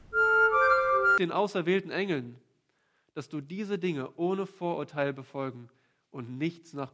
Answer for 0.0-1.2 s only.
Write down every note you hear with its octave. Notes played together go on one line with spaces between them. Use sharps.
A4 F6
C5 D6
G6
F6
D6
G4
F6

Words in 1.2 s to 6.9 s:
den auserwählten Engeln, dass du diese Dinge ohne Vorurteil befolgen und nichts nach